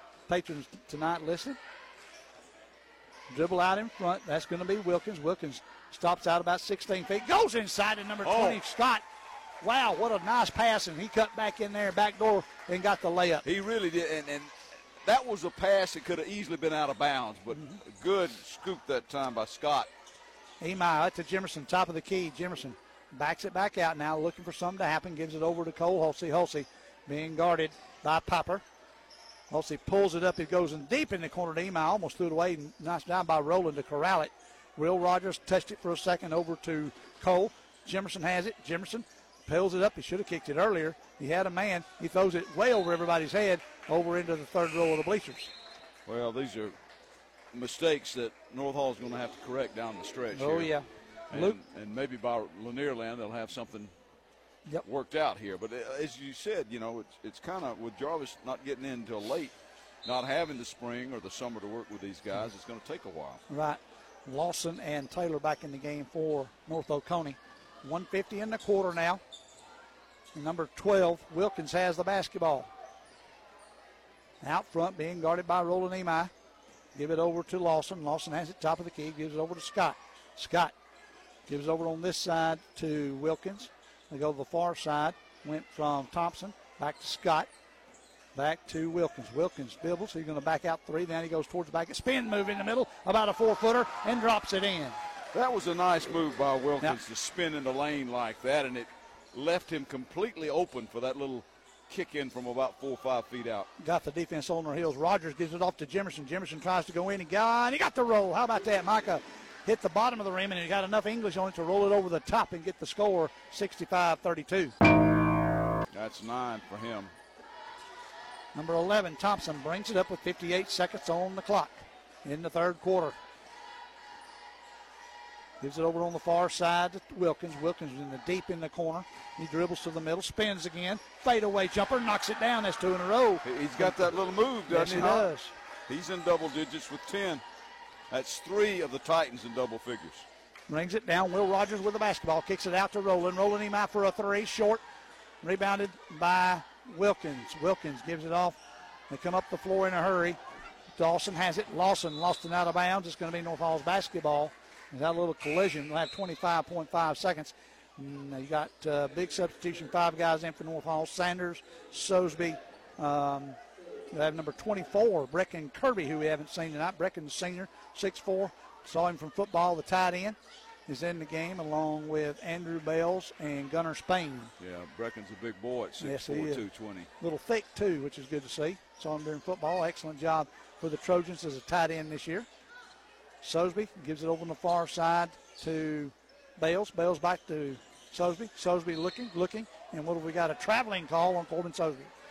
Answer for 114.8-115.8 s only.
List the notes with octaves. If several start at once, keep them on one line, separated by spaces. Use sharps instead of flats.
A1 D#4 D7